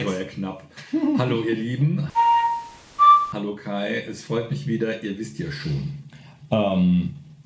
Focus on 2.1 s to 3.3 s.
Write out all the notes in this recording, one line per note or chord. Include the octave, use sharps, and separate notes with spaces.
A#5
D6